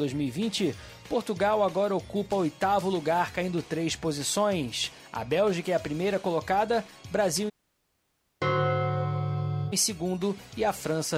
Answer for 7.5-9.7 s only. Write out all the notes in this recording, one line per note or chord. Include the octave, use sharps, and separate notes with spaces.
G#2 D3 F#3 C5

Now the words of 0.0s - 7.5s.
2020, Portugal agora ocupa o oitavo lugar, caindo três posições. A Bélgica é a primeira colocada, Brasil